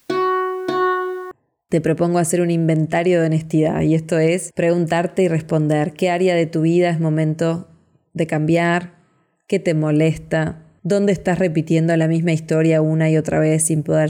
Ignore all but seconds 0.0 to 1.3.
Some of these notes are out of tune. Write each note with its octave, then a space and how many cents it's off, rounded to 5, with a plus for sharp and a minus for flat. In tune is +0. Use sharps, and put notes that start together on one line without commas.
F#4 +10
F#4 -10